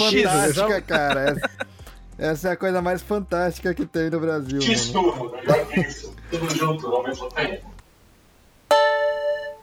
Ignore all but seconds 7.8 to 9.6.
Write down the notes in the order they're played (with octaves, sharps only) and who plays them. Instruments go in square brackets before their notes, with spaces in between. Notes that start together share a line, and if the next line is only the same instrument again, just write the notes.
[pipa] A4 [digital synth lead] D5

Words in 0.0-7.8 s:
fantástica, cara. Essa, essa é a coisa mais fantástica que tem no Brasil, X mano. tudo, melhor que isso. Tudo junto ao mesmo tempo.